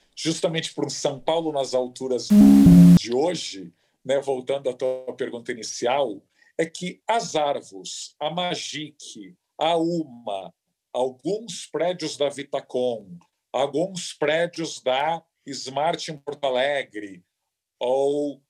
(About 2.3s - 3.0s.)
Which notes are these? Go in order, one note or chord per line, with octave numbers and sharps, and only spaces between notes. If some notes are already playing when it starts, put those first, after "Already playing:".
Already playing: G#3
C#4
F3